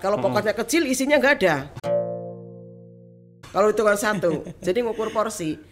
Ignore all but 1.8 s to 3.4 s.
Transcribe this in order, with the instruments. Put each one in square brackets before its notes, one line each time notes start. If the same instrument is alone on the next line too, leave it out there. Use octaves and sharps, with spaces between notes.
[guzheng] A#2 F3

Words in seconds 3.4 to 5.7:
Kalau hitungan satu. Jadi ngukur porsi.